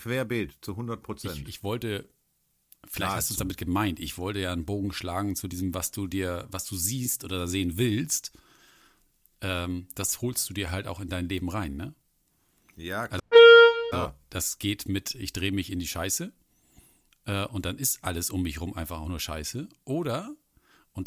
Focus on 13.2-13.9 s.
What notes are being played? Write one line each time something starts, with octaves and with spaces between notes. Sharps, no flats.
A#4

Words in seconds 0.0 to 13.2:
querbeet zu 100 Prozent. Ich, ich, wollte, vielleicht hast du es damit gemeint. Ich wollte ja einen Bogen schlagen zu diesem, was du dir, was du siehst oder sehen willst. Ähm, das holst du dir halt auch in dein Leben rein, ne? Ja, klar.